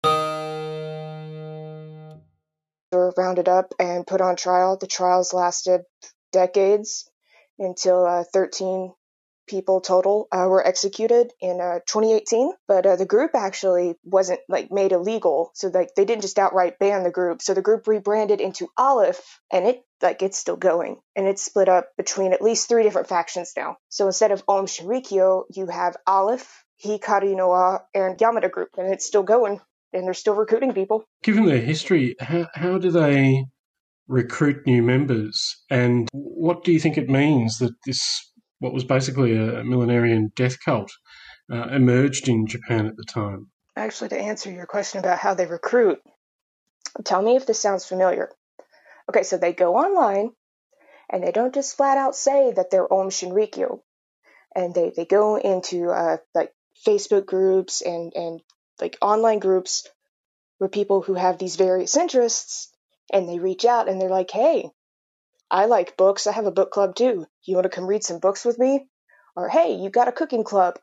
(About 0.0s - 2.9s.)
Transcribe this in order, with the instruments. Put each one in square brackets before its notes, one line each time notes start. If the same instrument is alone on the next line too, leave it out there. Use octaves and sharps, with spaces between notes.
[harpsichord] D#3 [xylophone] D#6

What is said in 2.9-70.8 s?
were rounded up and put on trial. The trials lasted decades until uh, 13 people total uh, were executed in uh, 2018 but uh, the group actually wasn't like made illegal. So like they didn't just outright ban the group. So the group rebranded into Aleph and it like it's still going. And it's split up between at least three different factions now. So instead of Aum Shinrikyo you have Aleph Hikari no Wa and Yamada group. And it's still going and they're still recruiting people. Given their history, how, how do they recruit new members. And what do you think it means that this, what was basically a millenarian death cult, uh, emerged in Japan at the time? Actually, to answer your question about how they recruit, tell me if this sounds familiar. Okay, so they go online and they don't just flat out say that they're Aum Shinrikyo. And they, they go into uh, like Facebook groups and, and like online groups with people who have these various interests and they reach out and they're like, hey, I like books. I have a book club too. You want to come read some books with me? Or hey, you got a cooking club.